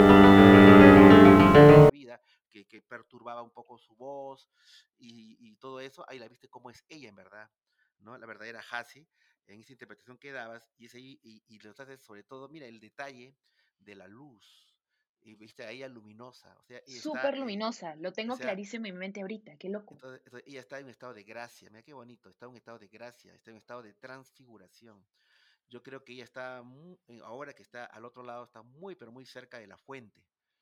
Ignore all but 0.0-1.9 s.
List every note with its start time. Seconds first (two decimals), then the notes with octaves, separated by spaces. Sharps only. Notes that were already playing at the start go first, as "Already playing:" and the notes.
Already playing: G2 G#3
0.09 B3
0.24 B3
0.37 A2
0.53 G#3
0.67 G#3
0.81 C#4
0.96 F3
1.10 A3
1.25 F3
1.39 F3
1.55 D3
1.69 D#3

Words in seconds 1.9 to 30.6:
vida, que, perturbaba un poco su voz y, todo eso, ahí la viste cómo es ella en verdad, ¿no? La verdadera Hasi, en esa interpretación que dabas, y es ahí, y, y lo haces sobre todo, mira, el detalle de la luz, y viste a ella luminosa. O sea, Súper luminosa, lo tengo clarísimo en mi mente ahorita, qué loco. Entonces, ella está en un estado de gracia, mira qué bonito, está en un estado de gracia, está en un estado de transfiguración. Yo creo que ella está, ahora que está al otro lado, está muy, pero muy cerca de la fuente.